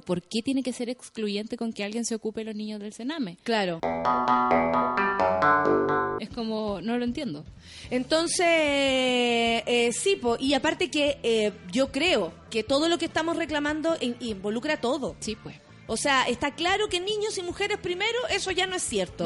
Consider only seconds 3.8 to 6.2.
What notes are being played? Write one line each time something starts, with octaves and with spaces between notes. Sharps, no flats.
E2
B2
B2
E2
B2
G3
F#2
D3
G1
D3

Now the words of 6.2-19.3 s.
Es como, no lo entiendo. Entonces, eh, sí, po, y aparte que eh, yo creo que todo lo que estamos reclamando in- involucra todo. Sí, pues. O sea, está claro que niños y mujeres primero, eso ya no es cierto.